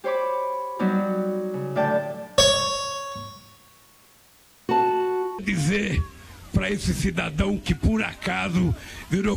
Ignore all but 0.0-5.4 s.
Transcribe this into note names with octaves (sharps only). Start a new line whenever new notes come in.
G4 C5 C#5 B5 D6
F#3 G3 B3 D#4 G4
C#3
A2 D3 D5 G5 A5 G6
C#5
F#4 A5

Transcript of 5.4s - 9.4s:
dizer para esse cidadão que por acaso virou